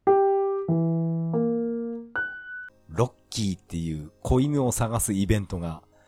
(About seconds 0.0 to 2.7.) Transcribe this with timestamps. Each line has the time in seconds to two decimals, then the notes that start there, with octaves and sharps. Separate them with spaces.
0.07 G4
0.68 E3
1.33 A#3
2.16 F#6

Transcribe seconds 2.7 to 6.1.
ロッキーっていう子犬を探すイベントが、